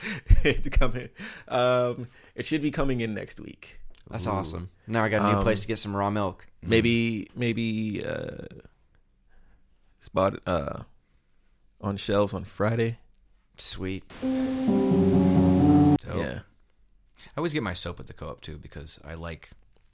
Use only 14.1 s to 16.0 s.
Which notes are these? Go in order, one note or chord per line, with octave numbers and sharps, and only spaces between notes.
C4
C4
G3
F#2
F#2
F#2
D3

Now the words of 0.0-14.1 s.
it's coming. Um, it should be coming in next week. That's awesome. Now I got a new Um, place to get some raw milk. Maybe maybe uh, spot uh on shelves on Friday. Sweet.